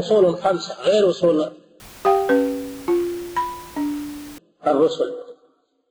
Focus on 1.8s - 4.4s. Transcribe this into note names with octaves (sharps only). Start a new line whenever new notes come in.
G4 F5 G5
C#4 B4
F4
B5
D4